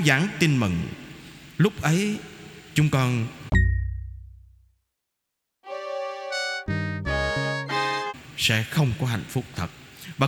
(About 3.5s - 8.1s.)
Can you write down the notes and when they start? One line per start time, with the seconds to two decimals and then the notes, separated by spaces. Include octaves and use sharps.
3.52 B1 F#2 A#6
5.66 G4 C#5 D5
6.31 F#5
6.68 G2 D#3 D#4
7.06 C#2 G#3 A#4 C#5 D#5
7.36 C#3
7.69 D#4 G#4 C5 D#6 A6 C7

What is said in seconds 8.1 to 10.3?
sẽ không có hạnh phúc thật và